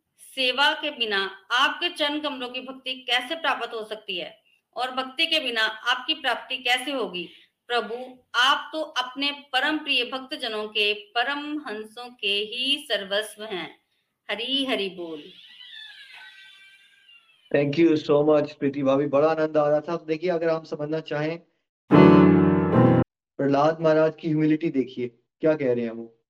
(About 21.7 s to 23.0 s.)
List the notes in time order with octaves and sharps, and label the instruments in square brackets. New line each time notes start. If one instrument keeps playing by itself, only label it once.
[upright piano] F#2 E3 A3 D4 [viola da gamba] D3 F#3
[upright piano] F#2 E3 A3 C4 [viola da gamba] B2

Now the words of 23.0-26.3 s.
प्रहलाद महाराज की ह्यूमिलिटी देखिए। क्या कह रहे हैं वो?